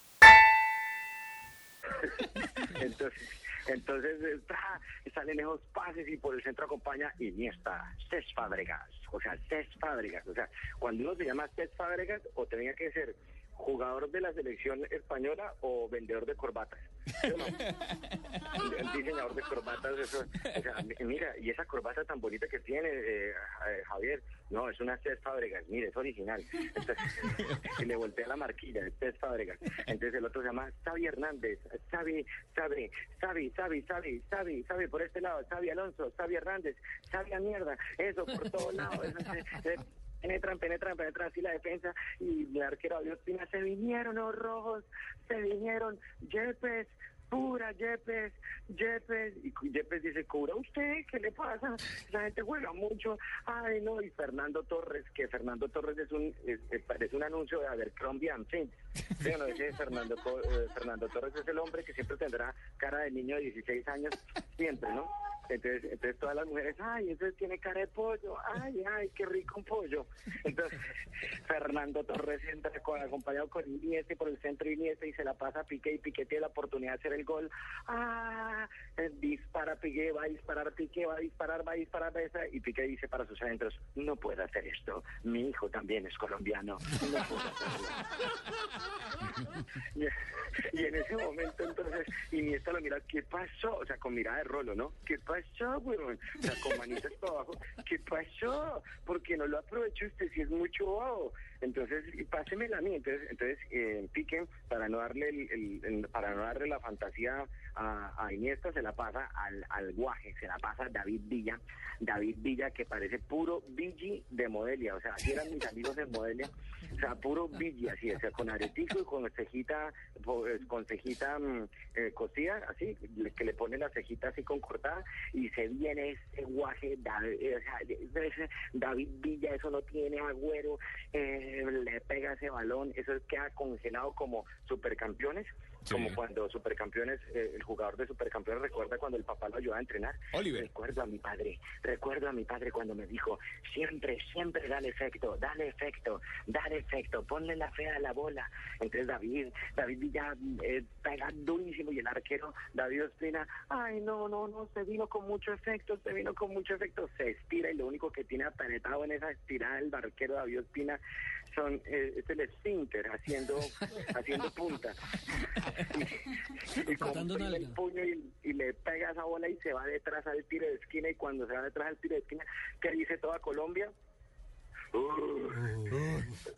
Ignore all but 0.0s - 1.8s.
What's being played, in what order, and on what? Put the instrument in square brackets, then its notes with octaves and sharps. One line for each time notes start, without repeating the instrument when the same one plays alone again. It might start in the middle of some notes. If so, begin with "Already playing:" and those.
[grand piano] A5 A6 B6 C#7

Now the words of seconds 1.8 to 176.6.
entonces, entonces eh, salen esos pases y por el centro acompaña Iniesta, Cés Fábregas, o sea, Cés Fábregas. O sea, cuando uno se llama Cés Fábregas, o tenía que ser jugador de la selección española o vendedor de corbatas. ¿Sí o no? el, diseñador de corbatas, eso, o sea, mi- mira, y esa corbata tan bonita que tiene eh, eh, Javier, no, es una Cés Fábregas, mire, es original. Entonces, y le voltea la marquilla, es Cés Fábregas. Entonces el otro se llama Xavi Hernández, Xavi, Xavi, Xavi, Xavi, Xavi, Xavi, Xavi por este lado, Xavi Alonso, Xavi Hernández, Xavi a mierda, eso por todos lados. eso, Penetran, penetran, penetran así la defensa y el arquero Adio Espina se vinieron los rojos, se vinieron Yepes, pura Yepes, Yepes, y Yepes dice, ¿cura usted? ¿Qué le pasa? La gente juega mucho, ay no, y Fernando Torres, que Fernando Torres es un, es, parece un anuncio de Abercrombie and Fitch, ¿Sí no? Ese Fernando, eh, Fernando Torres es el hombre que siempre tendrá cara de niño de 16 años, siempre, ¿no? Entonces, entonces todas las mujeres, ay, entonces tiene cara de pollo, ay, ay, qué rico un pollo. Entonces, Fernando Torres entra con- acompañado con Iniesta por el centro Iniesta y se la pasa a Piqué y Piqué tiene la oportunidad de hacer el gol. Ah, eh, dispara Piqué, va a disparar Piqué, va a disparar, va a disparar y Piqué dice para sus adentros, no puedo hacer esto, mi hijo también es colombiano, no puedo y en ese momento entonces Iniesta lo mira, ¿qué pasó? O sea, con mirada de rolo, ¿no? ¿Qué pasó, weón? O sea, con manitas para abajo, ¿qué pasó? Porque no lo aprovechó usted si es mucho bobo. Entonces, pásemela a mí. Entonces, entonces eh, Pique, para no darle el, para no darle la fantasía a, Iniesta, se la pasa al, al guaje, se la pasa a David Villa. David Villa, que parece puro Vigi de Modelia. O sea, así eran mis amigos en Modelia. O sea, puro Vigi, así, o sea, con aretico y con cejita, eh, con cejita mm, eh, cosida, así, que le pone la cejita así con cortada y se viene ese guaje, Da- eh, o sea, David Villa, eso no tiene agüero, eh, le pega ese balón, eso queda congelado como supercampeones, Sí. como cuando supercampeones, eh, el jugador de supercampeones recuerda cuando el papá lo ayudaba a entrenar. Oliver. Recuerdo a mi padre, recuerdo a mi padre cuando me dijo, siempre, siempre dale efecto, dale efecto, dale efecto, ponle la fea a la bola. Entonces David, David Villa eh, pega durísimo y el arquero David Ospina, ay no, no, no, se vino con mucho efecto, se vino con mucho efecto, se estira y lo único que tiene apretado en esa estirada el arquero David Ospina son, eh, es el esfínter haciendo, haciendo punta. y, y comprime el puño y, y le pega esa bola y se va detrás al tiro de esquina y cuando se va detrás al tiro de esquina, ¿qué dice toda Colombia? Uy,